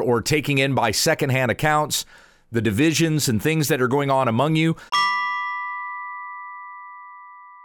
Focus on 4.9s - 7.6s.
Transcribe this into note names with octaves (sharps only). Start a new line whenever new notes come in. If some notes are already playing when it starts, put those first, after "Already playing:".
B5 D6 B6